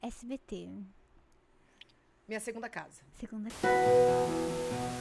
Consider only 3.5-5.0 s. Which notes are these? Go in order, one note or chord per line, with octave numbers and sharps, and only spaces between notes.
E2 F#4 B4
B2
E2
E2
E2
B2